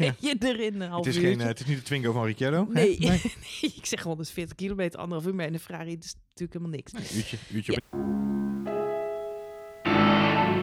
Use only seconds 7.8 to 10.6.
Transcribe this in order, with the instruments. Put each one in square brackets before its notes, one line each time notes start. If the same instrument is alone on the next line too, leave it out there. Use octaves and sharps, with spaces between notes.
[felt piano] C#2
G#4 E5
[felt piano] G#1 E3 D4 [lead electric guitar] C#2 A4
[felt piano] F#3